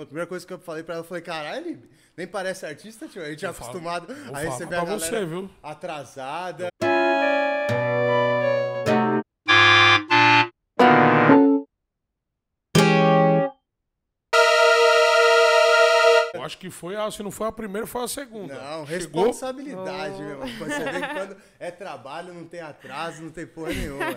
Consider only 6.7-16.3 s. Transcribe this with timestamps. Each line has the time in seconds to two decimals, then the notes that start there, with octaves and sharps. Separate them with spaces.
6.82 C#4 E4 F4 G#5
7.22 D5
7.69 B2
8.08 B5
8.41 C#5
8.86 C3 A3 D#4 F#4 A4
9.48 G#2 F4 G5 D6 G#6
10.10 A#2 D4 F4 A5
10.79 A#2 D3 D#3 B3 F4 F#4 A#4
11.29 C#4 A4
12.75 E3 G#3 C#4 G4
14.33 A#4 D#5 E5 F6